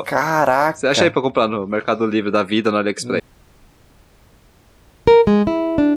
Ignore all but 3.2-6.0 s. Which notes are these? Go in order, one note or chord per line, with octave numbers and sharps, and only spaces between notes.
A#4
G#3
E4
D4